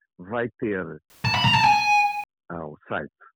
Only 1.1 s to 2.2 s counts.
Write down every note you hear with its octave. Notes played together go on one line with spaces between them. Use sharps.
A5
B5
A#5
A5
G#5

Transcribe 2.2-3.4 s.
ao site